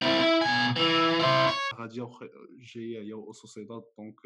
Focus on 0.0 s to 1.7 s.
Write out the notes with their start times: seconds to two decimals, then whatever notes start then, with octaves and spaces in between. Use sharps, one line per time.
0.02 C4 E4
0.19 E4
0.42 B2 G#5
0.76 E3
1.20 E4 C5
1.47 C#5